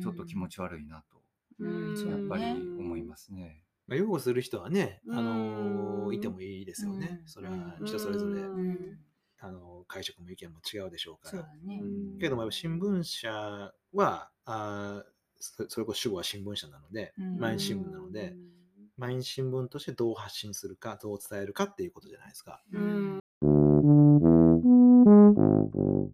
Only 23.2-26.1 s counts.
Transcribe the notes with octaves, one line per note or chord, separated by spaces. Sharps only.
D2
D3
E2
B3
G#3
G#1
G1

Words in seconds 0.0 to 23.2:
ちょっと気持ち悪いなとやっぱりね。思いますね。まあ、擁護する人はね、あのうんいてもいいですよね。うん。それは人それぞれ、あの解釈も意見も違うでしょうから。ね。うん。けども新聞社は、あーそそれこそ主語は新聞社なので、うん。毎日新聞なので、毎日新聞としてどう発信するか、どう伝えるかっていうことじゃないですか。